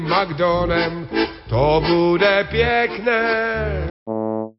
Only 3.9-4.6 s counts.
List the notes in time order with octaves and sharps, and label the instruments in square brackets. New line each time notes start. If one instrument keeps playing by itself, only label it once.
[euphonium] A2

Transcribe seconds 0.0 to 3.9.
McDonem. To bude pěkné,